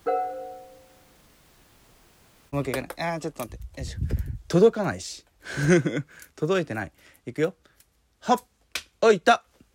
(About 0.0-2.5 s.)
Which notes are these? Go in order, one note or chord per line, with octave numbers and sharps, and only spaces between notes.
D4 A#4 C5 F#5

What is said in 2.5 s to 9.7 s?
うまくいかない。あー、ちょっと待って。よいしょ。届かないし。届いてない。いくよ。はっ。おいた。